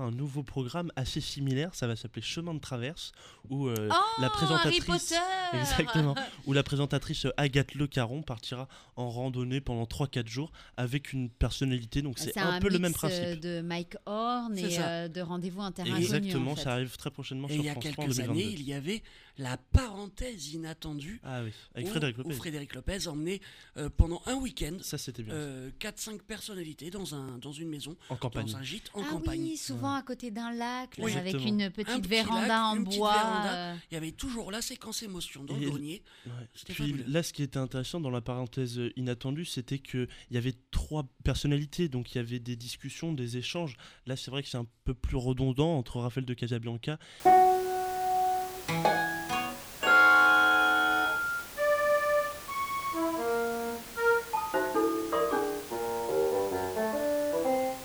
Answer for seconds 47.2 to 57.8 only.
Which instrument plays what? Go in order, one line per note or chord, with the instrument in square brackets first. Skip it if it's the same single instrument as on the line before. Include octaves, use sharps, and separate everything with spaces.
[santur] F#4
[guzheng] E3
[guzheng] F#5 [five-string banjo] G#5
[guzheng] B3 C#5
[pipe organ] D#4 A4 F#5 [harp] C5 C#5 [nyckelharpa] G#5 [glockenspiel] F6 F7
[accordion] D5
C#6
E4
A#3
A#4
[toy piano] A5 D#6
D#4 F#4 C5 E5
D4 E4 A4
A#4 D5 E5 C6 C#6 D#6
C#4 D4 G#4 D6
[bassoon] A#2
D#2
G2
F#2
A3
D4
E3
C4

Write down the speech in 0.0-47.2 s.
un nouveau programme assez similaire. Ça va s'appeler Chemin de traverse, où euh, Oh, la Harry présentatrice, Potter exactement, où la présentatrice Agathe Le Caron partira en randonnée pendant 3-4 jours avec une personnalité. Donc c'est un, peu le même mix, euh, principe. de Mike Horn C'est et euh, de rendez-vous inconnu. Exactement, en fait. ça arrive très prochainement Et sur il y a France 3 en quelques 2022. années, il y avait la parenthèse inattendue Ah oui, avec où, Frédéric où Lopez. Frédéric Lopez emmenait euh, pendant un week-end Ça c'était bien. Euh, 4-5 personnalités dans, un, dans une maison, en campagne. dans un gîte en ah campagne. oui, souvent à côté d'un lac, là, Oui. avec Exactement. une Un petite petit véranda lac, en une petite bois. véranda. euh, Il y avait toujours la séquence émotion dans Et- le grenier. Ouais. C'était Puis fabuleux. là, ce qui était intéressant dans la parenthèse inattendue, c'était qu'il y avait trois personnalités, donc il y avait des discussions, des échanges. Là, c'est vrai que c'est un peu plus redondant entre Raphaël de Casabianca